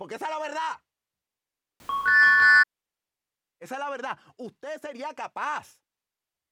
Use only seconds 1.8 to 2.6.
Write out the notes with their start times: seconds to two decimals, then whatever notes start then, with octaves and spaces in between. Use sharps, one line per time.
1.89 C#6
2.06 F#6 A6
2.23 C#6
2.40 F#6 A6